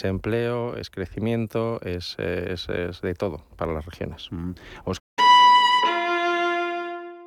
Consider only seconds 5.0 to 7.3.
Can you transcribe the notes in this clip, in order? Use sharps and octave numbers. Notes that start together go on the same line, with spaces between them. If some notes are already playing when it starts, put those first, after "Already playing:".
B5
F4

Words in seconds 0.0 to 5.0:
empleo, es crecimiento, es, de todo para las regiones. Mm. Os